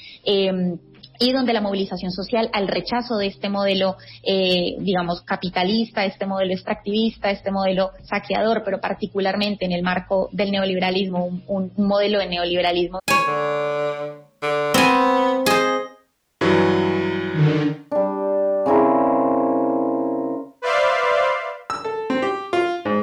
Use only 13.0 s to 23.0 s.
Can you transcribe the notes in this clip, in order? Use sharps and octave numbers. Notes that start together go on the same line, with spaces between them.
C#5 G#5
D3
D3
B3 C4 G#5
G#4 C5 D#5
G2 E3 F#3
D3 D#3
G3 D4
C#3 C4 E4 A#4
B4 C5 D5 E5 F5 C6
E6
A4
C4
G4
F4
G#2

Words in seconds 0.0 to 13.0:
Eh, y donde la movilización social al rechazo de este modelo, eh, digamos, capitalista, este modelo extractivista, este modelo saqueador, pero particularmente en el marco del neoliberalismo, un, modelo de neoliberalismo